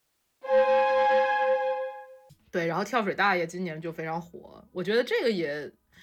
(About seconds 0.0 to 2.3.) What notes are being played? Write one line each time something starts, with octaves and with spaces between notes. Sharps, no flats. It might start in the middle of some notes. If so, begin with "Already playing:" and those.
C5 G#5